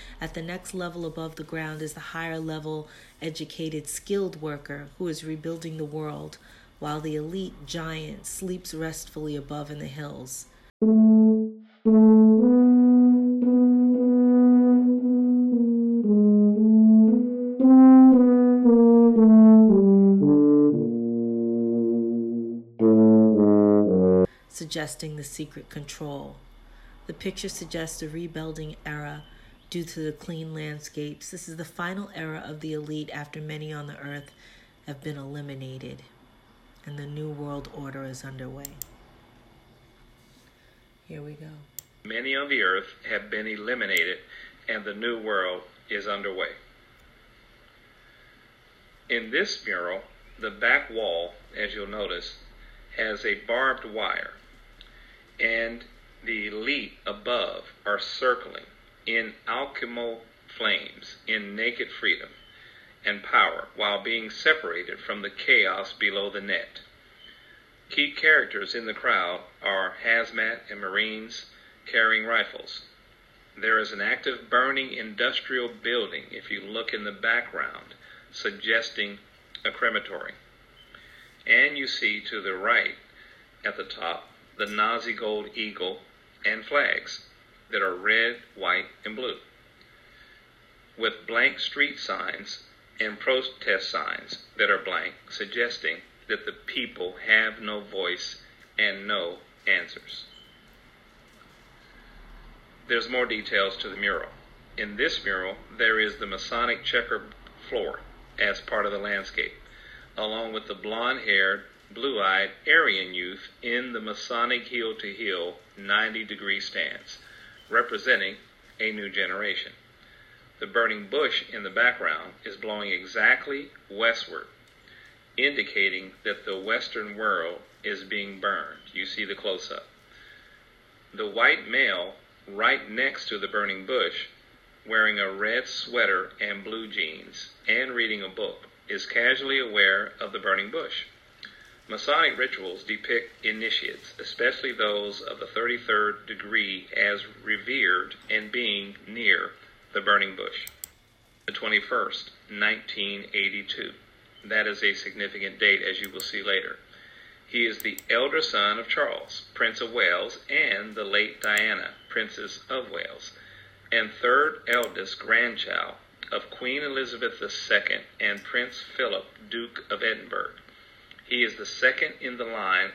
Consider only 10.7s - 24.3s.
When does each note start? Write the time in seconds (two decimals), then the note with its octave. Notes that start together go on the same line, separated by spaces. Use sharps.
10.82 A3
11.86 A3
12.38 B3
13.42 B3
13.95 B3
14.99 B3
15.52 A#3
16.04 G#3
16.56 A3
17.08 B3
17.60 C4
18.12 B3
18.64 A#3
19.16 A3
19.69 G3
20.21 D3
20.72 A#2
22.81 A2
23.33 G#2
23.86 F#2